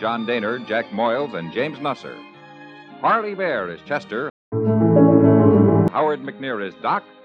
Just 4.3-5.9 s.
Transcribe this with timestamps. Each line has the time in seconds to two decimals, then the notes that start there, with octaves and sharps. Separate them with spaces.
4.52 A2
4.66 A3
4.81 E3
4.96 C#4
5.10 A2
5.24 A3
5.39 G#2
5.53 G3
5.68 E3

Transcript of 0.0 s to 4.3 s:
John Dehner, Jack Moyles, and James Nusser. Parley Baer is Chester,